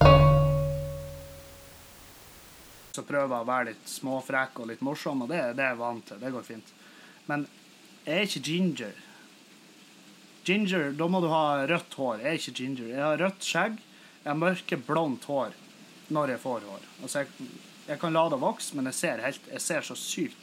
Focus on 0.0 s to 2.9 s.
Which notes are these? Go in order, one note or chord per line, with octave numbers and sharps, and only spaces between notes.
E1 D3 C#4 F5